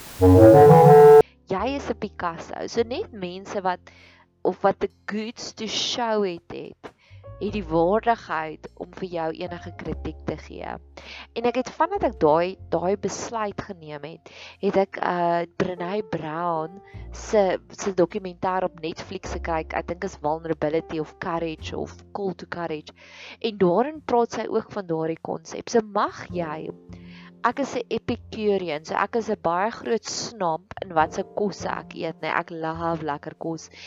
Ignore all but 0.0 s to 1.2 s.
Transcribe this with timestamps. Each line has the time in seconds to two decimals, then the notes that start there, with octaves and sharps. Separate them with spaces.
0.22 F#2
0.36 A2
0.52 D3
0.68 E3
0.83 D3